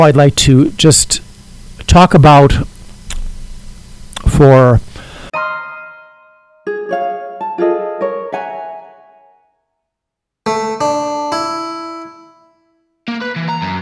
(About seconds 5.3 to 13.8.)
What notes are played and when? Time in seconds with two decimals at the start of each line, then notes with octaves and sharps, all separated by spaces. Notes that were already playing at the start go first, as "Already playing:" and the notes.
5.33 D#5 A#5 C6 F6
6.67 G#4
6.89 G#4 C#5 F5
7.41 A5
7.58 F4 G#4 A4 D#5
8.01 A#4 C#5
8.32 E5 F#5 G#5 A#5
10.46 A3
10.81 D4
11.32 E4
13.08 A#3
13.21 B4
13.36 E3
13.49 A#5
13.62 F#2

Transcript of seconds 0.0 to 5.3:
I'd like to just talk about for